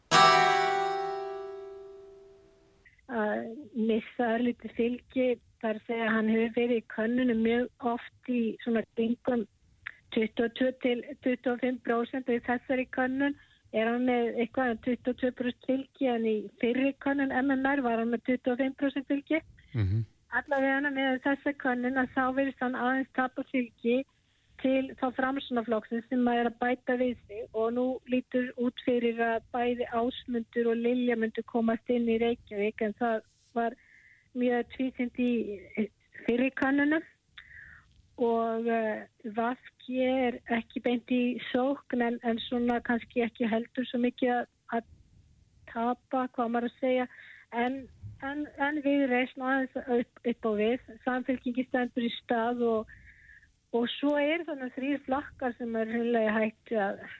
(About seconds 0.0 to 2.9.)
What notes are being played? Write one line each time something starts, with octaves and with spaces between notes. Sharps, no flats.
E4 F#4 G4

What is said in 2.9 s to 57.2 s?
að missa örlítið fylgi þar að hann hefur verið í könnunum mjög oft í svona kringum 22 til 25% og í þessari könnun er hann með eitthvað um 22% fylgi en í fyrri könnun MMR var hann með 25% fylgi. Mhm. Allavega hann með þessa könnun að þá verðist hann aðeins tapa fylgi til þá framsunaflokksins sem að er að bæta við sig og nú lítur út fyrir að bæði ásmundur og Lilja myndu komast inn í Reykjavík en það var mjög tvísind í fyrir kannunum og uh, Vafki er ekki beint í sókn en, en svona kannski ekki heldur svo mikið að, tapa, hvað maður að segja. En, en, en við reysum aðeins upp, upp á við. Samfélkingi stendur í stað og, og svo er þannig þrýr flakkar sem er hundlega hægt að